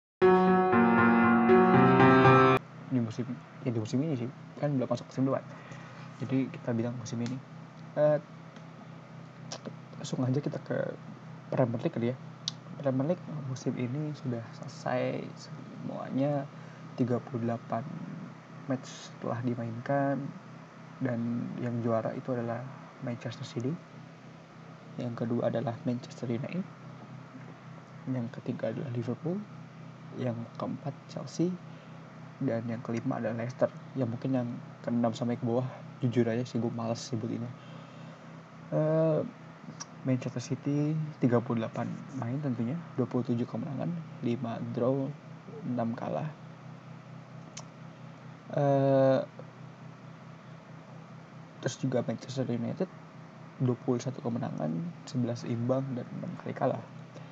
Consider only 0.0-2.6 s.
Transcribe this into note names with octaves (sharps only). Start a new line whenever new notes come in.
F#3
F#3
A#2
A#2
A#2
F#3
C3
C3
C3